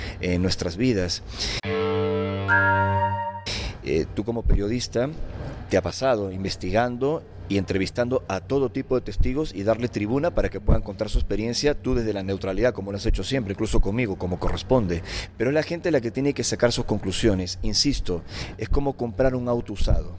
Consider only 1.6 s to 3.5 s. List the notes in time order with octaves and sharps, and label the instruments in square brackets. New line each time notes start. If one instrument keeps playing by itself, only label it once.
[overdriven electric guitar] G2 [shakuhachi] A4
[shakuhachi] D5 [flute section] A#5 [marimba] F6 G6 G#6